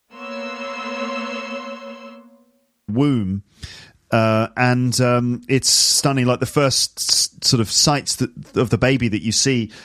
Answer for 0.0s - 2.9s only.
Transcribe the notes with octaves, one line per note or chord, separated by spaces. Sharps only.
A#3 B3 C#5 C6 E6